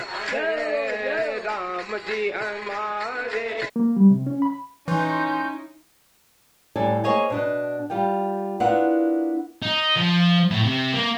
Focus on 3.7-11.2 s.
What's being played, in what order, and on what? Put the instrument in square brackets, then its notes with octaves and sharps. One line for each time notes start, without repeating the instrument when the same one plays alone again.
[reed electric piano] A#3
G3
C3
C#4
B5
[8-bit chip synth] E3 [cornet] C#4 [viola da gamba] D#4 E4 [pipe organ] C6 G6
[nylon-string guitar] D#2 A2 G3 A4 D5 G#5
A#3 G#4 C5 C#5 D#5 G#5
B2 D4 D#5
G3 F4 G4 G5
B3 D4 E4 F4 A#4 F#5
[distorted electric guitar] D#4
F3
A2
C3
A#3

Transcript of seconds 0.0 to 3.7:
है राम जी हमारे